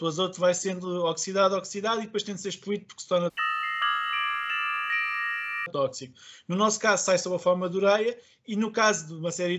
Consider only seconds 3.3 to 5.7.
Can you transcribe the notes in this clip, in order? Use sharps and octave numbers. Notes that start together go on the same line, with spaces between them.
D#6 E6 A6 A#6 E7 F#7
C7
D6 D#6 F6 G#6 F#7
A6 D7
A6 E7 F7
A#6 D7